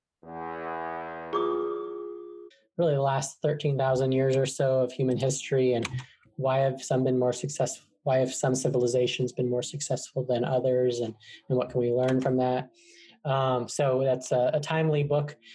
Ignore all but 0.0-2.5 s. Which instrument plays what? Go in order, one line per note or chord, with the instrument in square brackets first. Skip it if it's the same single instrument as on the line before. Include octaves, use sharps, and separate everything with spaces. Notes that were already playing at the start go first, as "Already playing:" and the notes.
[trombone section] E2
[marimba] F4 [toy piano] G#4 D6 D#6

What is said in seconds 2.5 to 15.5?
really the last thirteen thousand years or so of human history, and why have some been more successful? Why have some civilizations been more successful than others, and and what can we learn from that? Um, so that's a, a timely book